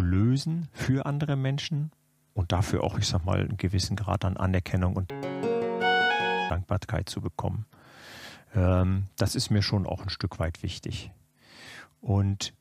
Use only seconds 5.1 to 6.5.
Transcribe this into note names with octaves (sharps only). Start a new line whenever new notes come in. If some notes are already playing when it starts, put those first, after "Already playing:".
Already playing: C#3
F#3
A#3
F#3
A#4 F#5
A#3
G#5
F#3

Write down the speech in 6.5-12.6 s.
Dankbarkeit zu bekommen. Ähm, das ist mir schon auch ein Stück weit wichtig. Und